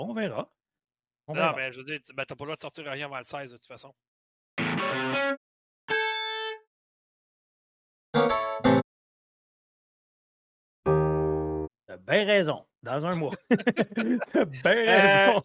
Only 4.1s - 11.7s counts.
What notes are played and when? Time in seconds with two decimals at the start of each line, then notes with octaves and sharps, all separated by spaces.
4.59 E2 A2
4.78 G3 C#5
4.91 C3
5.13 C#4
5.91 A4 G6 G#6 C#7
8.14 D#3 A#3 B3 C#4
8.29 E4 A4 C#5
8.64 A2 C3 E3 C4 A4 C5
10.86 D#2 D#4 G4 G#5 D6 D#7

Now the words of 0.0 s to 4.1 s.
On verra. non, mais ben, je veux dire, ben, t'as pas le droit de sortir rien avant le 16 de toute façon.